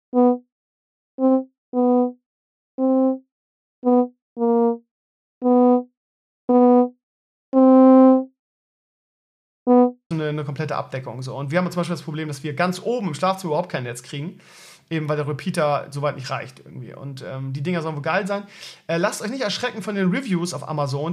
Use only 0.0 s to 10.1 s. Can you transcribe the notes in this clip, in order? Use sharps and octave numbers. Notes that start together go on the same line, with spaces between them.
B3
C4
B3
C4
B3
A#3
B3
B3
C4
B3